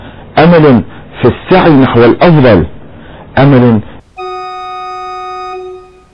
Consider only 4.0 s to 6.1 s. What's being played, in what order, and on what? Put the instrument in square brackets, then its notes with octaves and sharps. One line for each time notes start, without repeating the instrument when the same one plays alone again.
[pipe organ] F#4 D#6